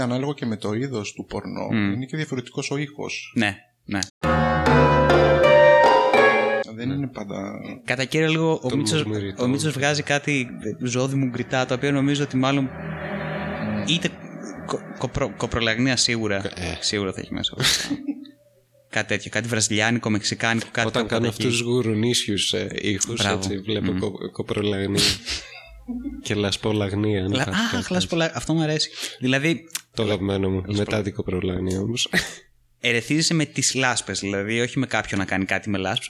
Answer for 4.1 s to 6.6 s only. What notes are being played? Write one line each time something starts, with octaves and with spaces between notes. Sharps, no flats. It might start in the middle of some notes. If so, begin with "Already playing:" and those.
D#2 F#4 G#4 C5
D2 B3 A#4 B4 E5 A5
F4 A#4 B4 D5 E5
D5 A#5
D#3 G#4 B5
A3 G#4 C#5 G5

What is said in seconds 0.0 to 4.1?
ανάλογα και με το είδος του πορνό είναι και διαφορετικός ο ήχος. ναι, ναι.